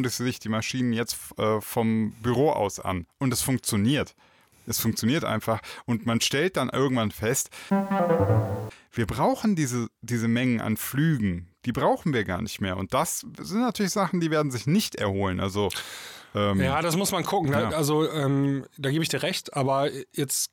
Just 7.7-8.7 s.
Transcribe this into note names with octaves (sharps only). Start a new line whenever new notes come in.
G3
G3
F3
E3
G2
A2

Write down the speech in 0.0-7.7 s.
sich die Maschinen jetzt äh, vom Büro aus an. Und es funktioniert. Es funktioniert einfach. Und man stellt dann irgendwann fest,